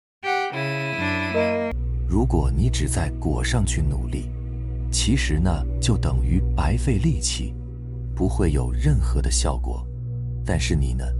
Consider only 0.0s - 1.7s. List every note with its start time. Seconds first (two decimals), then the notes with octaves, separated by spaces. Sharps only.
0.24 G4 F#5 G5
0.54 C#3 E4 D#7
0.97 F#2 D4
1.35 A#3 A#4 D#5